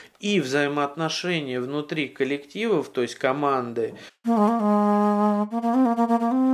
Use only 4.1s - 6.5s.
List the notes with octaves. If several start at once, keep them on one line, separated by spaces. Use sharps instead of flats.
A#3
G#3
A#3
G#3
A#3
A#3
C4
A#3
A#3
A#3
A#3
C4